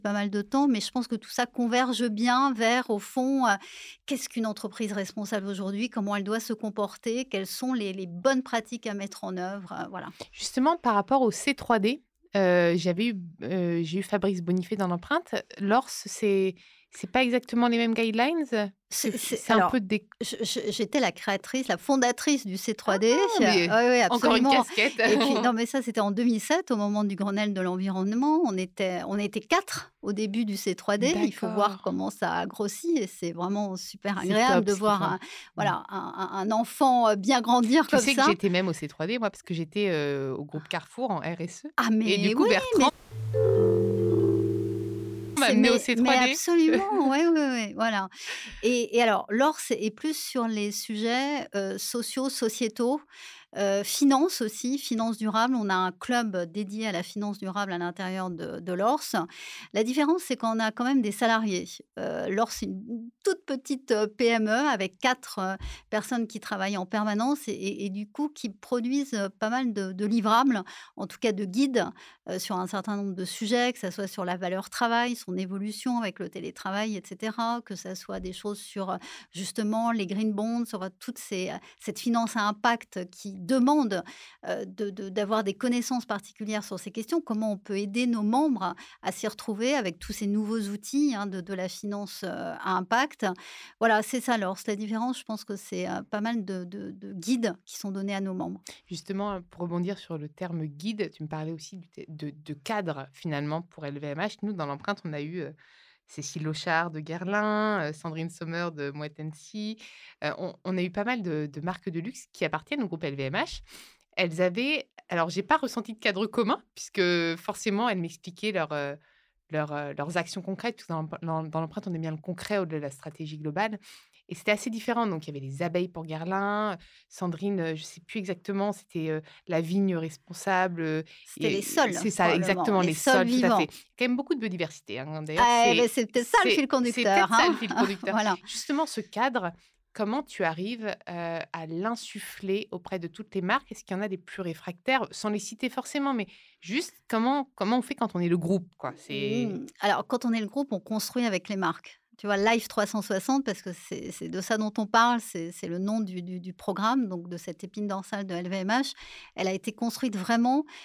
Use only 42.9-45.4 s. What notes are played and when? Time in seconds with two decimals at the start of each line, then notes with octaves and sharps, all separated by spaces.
43.11 A2
43.34 A2 A4 C5
43.44 G4 A#4
43.55 G3 F4 A4
43.78 G3
43.88 A#4
43.98 A2 F4 A4
44.10 E4 G4
44.20 A2 E4 G4